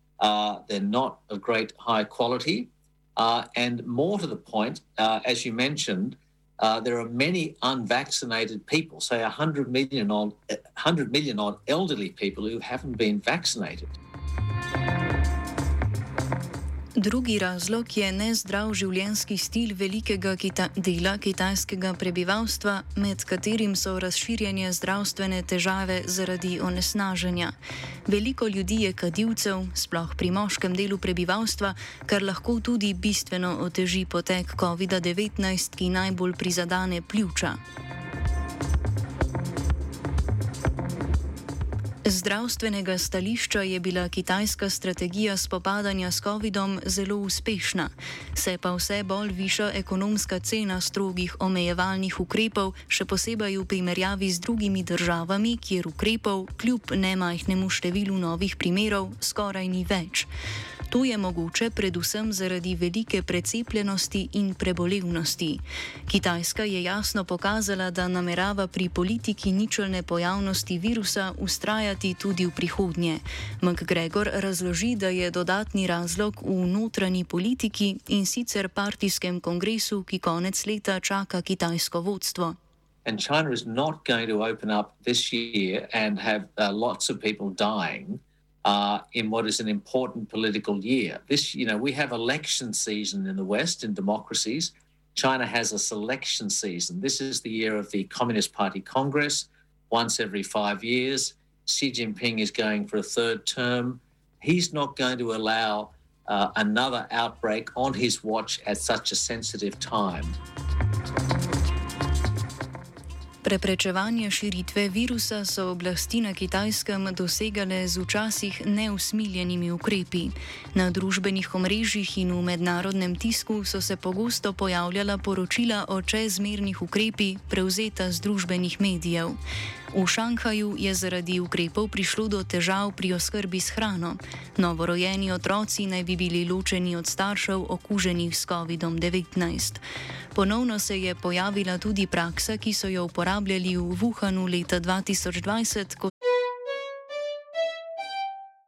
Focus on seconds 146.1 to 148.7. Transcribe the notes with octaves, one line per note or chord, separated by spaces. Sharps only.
B4
C#5
D5
E5
G5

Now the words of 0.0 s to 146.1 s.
They're not of great high quality. And more to the point, as you mentioned, uh, there are many unvaccinated people, say 100 million, odd, 100 million odd elderly people who haven't been vaccinated. Drugi razlog je nezdrav življenjski stil velikega kita dela kitajskega prebivalstva, med katerim so razširjene zdravstvene težave zaradi onesnaženja. Veliko ljudi je kadilcev, sploh pri moškem delu prebivalstva, kar lahko tudi bistveno oteži potek COVID-19, ki najbolj prizadane pljuča. Zdravstvenega stališča je bila kitajska strategija spopadanja s COVID-om zelo uspešna, se pa vse bolj viša ekonomska cena strogih omejevalnih ukrepov, še posebej v primerjavi z drugimi državami, kjer ukrepov kljub nemajhnemu številu novih primerov skoraj ni več. To je mogoče predvsem zaradi velike precepljenosti in prebolevnosti. Kitajska je jasno pokazala, da namerava pri politiki ničelne pojavnosti virusa ustrajati tudi v prihodnje. McGregor razloži, da je dodatni razlog v notranji politiki in sicer partijskem kongresu, ki konec leta čaka kitajsko vodstvo. And China is not going to open up this year and have uh, lots of people dying. Uh, in what is an important political year. This, you know, we have election season in the West in democracies. China has a selection season. This is the year of the Communist Party Congress, once every five years. Xi Jinping is going for a third term. He's not going to allow uh, another outbreak on his watch at such a sensitive time. Preprečevanje širitve virusa so oblasti na kitajskem dosegale z včasih neusmiljenimi ukrepi. Na družbenih omrežjih in v mednarodnem tisku so se pogosto pojavljala poročila o čezmernih ukrepih, prevzeta z družbenih medijev. V Šanghaju je zaradi ukrepov prišlo do težav pri oskrbi s hrano. Novorojeni otroci naj bi bili ločeni od staršev okuženih s COVID-19. Ponovno se je pojavila tudi praksa, ki so jo uporabljali v Wuhanu leta 2020, ko